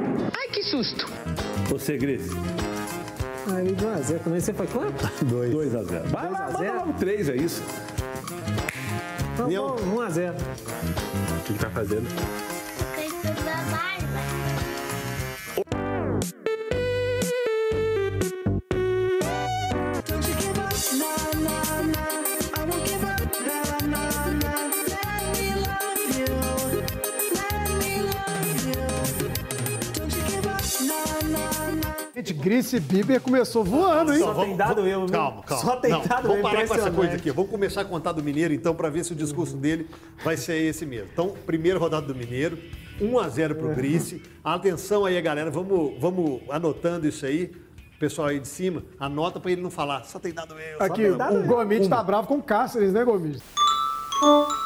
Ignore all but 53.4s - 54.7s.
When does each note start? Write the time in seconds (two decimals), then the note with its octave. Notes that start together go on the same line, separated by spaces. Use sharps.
53.57 D6
53.67 E6
54.12 C#6
54.22 D4 D6
54.50 E6